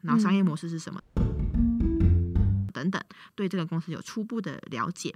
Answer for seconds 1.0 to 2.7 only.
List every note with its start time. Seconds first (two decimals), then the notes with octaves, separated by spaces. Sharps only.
1.17 D2
1.39 G#1
1.54 A#3
1.80 E4
2.00 F2
2.35 G2